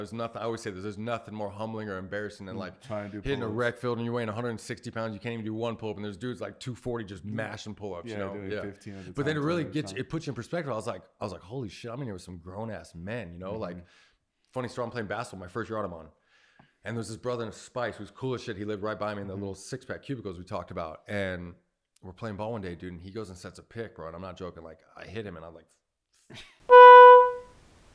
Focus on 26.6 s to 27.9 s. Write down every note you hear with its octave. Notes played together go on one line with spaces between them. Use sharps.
B4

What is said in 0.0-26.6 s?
There's nothing. I always say this. There's nothing more humbling or embarrassing than like Mm, Trying to do hitting a pull-ups. rec field and you're weighing 160 pounds. You can't even do one pull-up, and there's dudes like 240 just mashing pull-ups. Yeah, you know, yeah. 15 at a But then it really 20 at a gets time. it puts you in perspective. I was like, I was like, holy shit, I'm in here with some grown ass men. You know, Mm-hmm. like funny story. I'm playing basketball my first year out I'm on. And there's this brother in Spice who's cool as shit. He lived right by me in the little six pack cubicles we talked about. And we're playing ball one day, dude, and he goes and sets a pick, bro. And I'm not joking. Like I hit him and I'm like